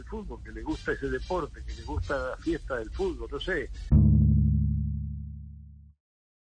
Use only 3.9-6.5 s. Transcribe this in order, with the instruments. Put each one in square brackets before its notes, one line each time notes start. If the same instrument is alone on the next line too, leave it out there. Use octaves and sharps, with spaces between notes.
[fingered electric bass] D2 G#2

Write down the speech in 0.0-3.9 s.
fútbol, que le gusta ese deporte, que le gusta la fiesta del fútbol, no sé,